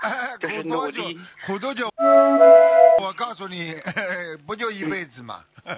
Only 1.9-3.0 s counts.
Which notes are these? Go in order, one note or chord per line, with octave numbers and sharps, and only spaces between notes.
C#4 E5 E6
B4 E5 F5